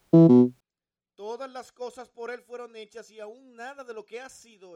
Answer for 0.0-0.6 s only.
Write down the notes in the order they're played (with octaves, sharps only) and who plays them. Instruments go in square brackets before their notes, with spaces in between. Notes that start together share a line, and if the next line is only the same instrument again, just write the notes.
[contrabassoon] E3
B2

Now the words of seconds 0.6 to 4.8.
Todas las cosas por Él fueron hechas y aún nada de lo que ha sido